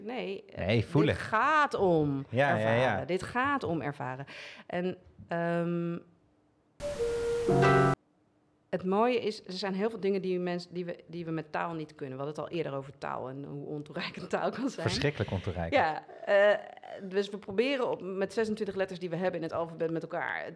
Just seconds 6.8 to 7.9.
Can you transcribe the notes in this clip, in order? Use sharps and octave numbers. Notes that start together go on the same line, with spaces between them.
D5
A#4
C#3 F#3
G4 B4 E5